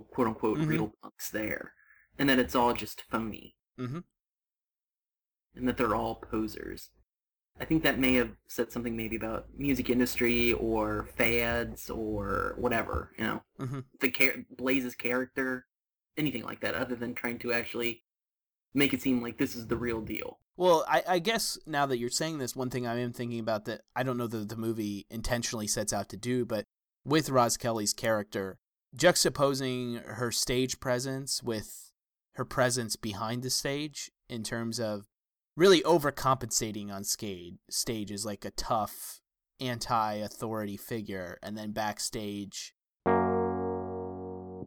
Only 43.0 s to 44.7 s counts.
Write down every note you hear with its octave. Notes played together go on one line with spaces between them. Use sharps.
F#2 A#3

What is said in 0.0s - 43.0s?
quote unquote Mhm. real punks there. And that it's all just phony. Mm-hmm. And that they're all posers. I think that may have said something maybe about music industry or fads or whatever, you know, mm-hmm. the char- Blaze's character, anything like that, other than trying to actually make it seem like this is the real deal. Well, I, I guess now that you're saying this, one thing I am thinking about that I don't know that the movie intentionally sets out to do, but with Roz Kelly's character, juxtaposing her stage presence with her presence behind the stage in terms of really overcompensating on stage, stage is like a tough anti-authority figure, and then backstage,